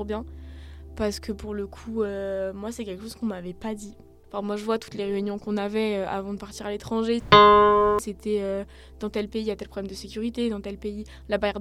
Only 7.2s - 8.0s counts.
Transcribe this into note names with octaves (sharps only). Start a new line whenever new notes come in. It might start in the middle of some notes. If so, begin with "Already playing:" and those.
G#3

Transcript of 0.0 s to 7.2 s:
bien parce que pour le coup euh, moi c'est quelque chose qu'on m'avait pas dit. Enfin, moi je vois toutes les réunions qu'on avait euh, avant de partir à l'étranger,